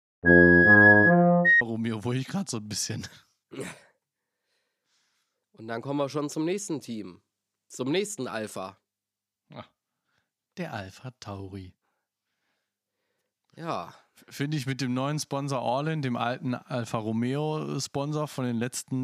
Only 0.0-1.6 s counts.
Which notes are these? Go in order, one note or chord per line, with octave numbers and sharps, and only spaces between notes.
F2 G#6
G#2
F3
A#6